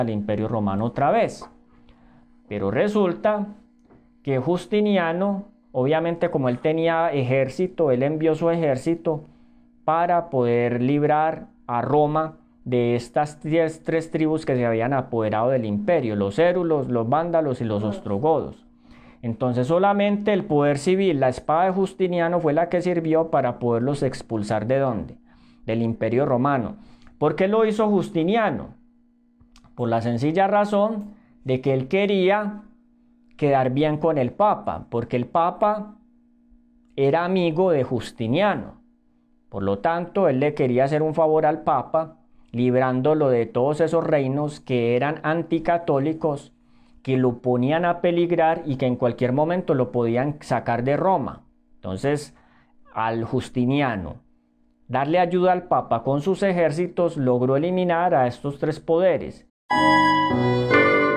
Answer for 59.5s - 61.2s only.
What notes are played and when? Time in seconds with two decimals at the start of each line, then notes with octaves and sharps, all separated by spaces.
59.71 G1 D#4 G#5 B5 G#6
60.30 B1 F#4 B4
60.71 G1 D4 C6 D6 F#6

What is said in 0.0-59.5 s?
al imperio romano otra vez. Pero resulta que Justiniano, obviamente como él tenía ejército, él envió su ejército para poder librar a Roma de estas tres tribus que se habían apoderado del imperio, los érulos, los vándalos y los ostrogodos. Entonces solamente el poder civil, la espada de Justiniano fue la que sirvió para poderlos expulsar de dónde? Del imperio romano. ¿Por qué lo hizo Justiniano? Por la sencilla razón de que él quería quedar bien con el Papa, porque el Papa era amigo de Justiniano. Por lo tanto, él le quería hacer un favor al Papa, librándolo de todos esos reinos que eran anticatólicos que lo ponían a peligrar y que en cualquier momento lo podían sacar de Roma. Entonces, al Justiniano darle ayuda al Papa con sus ejércitos, logró eliminar a estos tres poderes.